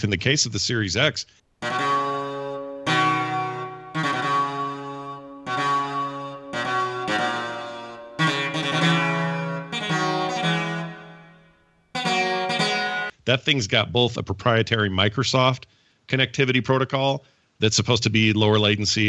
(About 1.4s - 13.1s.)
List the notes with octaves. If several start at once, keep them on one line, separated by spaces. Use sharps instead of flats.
A#2
B2
C#3
B2 D#3
D#3
C#3
B2
C#3
B2
C#3
A#2
B2
G#2
A#2
D#3
C#3
D#3
C#3
B2 D#3
C#3 E3
A#3
G#3
D#3 F#3
B3
A#3
E3 G#3
B3
F#3 A#3
A#3
G#3 B3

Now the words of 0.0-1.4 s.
In the case of the Series X,